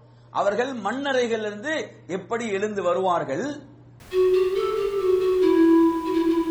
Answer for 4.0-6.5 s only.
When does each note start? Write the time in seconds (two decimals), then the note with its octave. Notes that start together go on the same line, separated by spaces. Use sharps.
4.12 F#4
4.33 G4
4.55 A4
4.76 G4
4.99 F#4
5.20 F#4
5.41 E4
6.05 F#4
6.13 E4
6.30 E4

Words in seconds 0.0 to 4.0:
அவர்கள் மண்ணறைகள் இருந்து எப்படி எழுந்து வருவார்கள்?